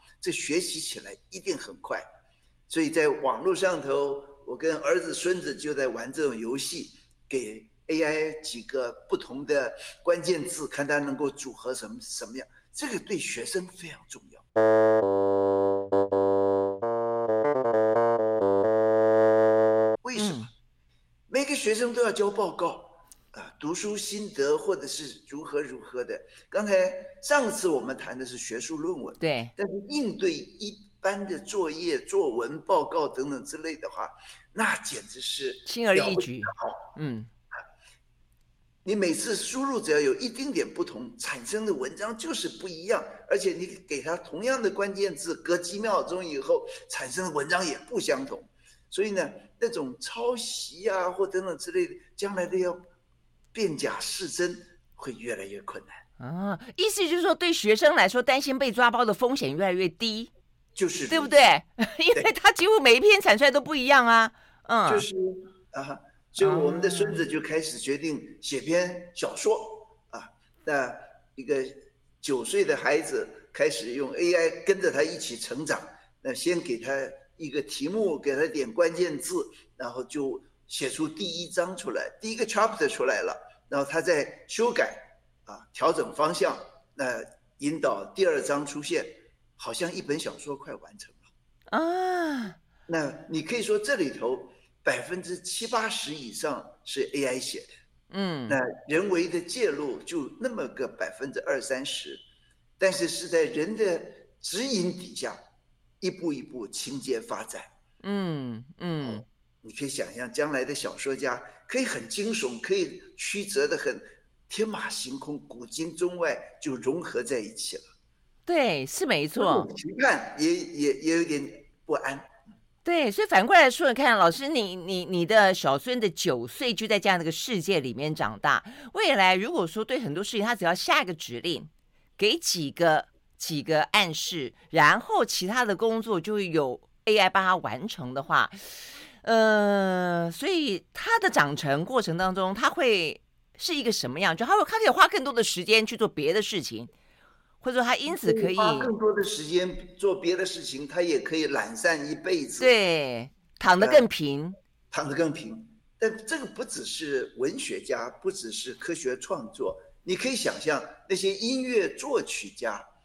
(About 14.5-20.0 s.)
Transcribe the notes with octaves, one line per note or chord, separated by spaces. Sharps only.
A2
G2
G2
G2
A#2
A2
D3
C3
A#2
A2
A#2
A2
G2
A2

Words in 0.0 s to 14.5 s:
这学习起来一定很快。所以在网络上头，我跟儿子、孙子就在玩这种游戏，给 AI 几个不同的关键字，看他能够组合什么什么样。这个对学生非常重要。